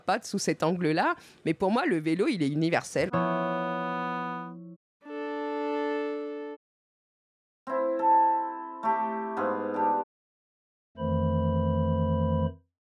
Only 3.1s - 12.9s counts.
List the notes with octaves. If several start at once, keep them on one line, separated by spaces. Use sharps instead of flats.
F3 B3 E4 C#5
D4 A4
C4 E4
A4
A3 G4
G#2 B3 F4 G#4
D4 G4
F2 D#3 E3 A3 C5 B5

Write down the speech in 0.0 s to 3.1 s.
pas sous cet angle là mais pour moi le vélo il est universel